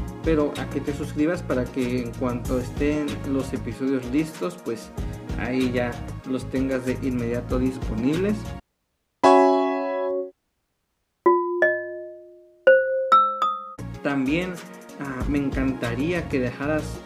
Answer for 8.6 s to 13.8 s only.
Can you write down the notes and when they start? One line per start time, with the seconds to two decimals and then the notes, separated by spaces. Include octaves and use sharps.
9.24 C#4 F#4 C#5 E5 G#5 B5
11.26 F4
11.62 D#5
12.67 C5
13.12 E6
13.42 D#6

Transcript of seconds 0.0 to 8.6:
pero a que te suscribas para que en cuanto estén los episodios listos, pues ahí ya los tengas de inmediato disponibles.